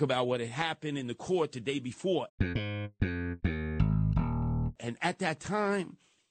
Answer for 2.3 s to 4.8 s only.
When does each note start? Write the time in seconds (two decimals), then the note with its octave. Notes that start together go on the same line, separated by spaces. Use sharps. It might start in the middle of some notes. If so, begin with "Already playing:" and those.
2.40 F2
2.55 G#2
3.02 F2
3.44 D#2
3.80 G#1
4.16 D#1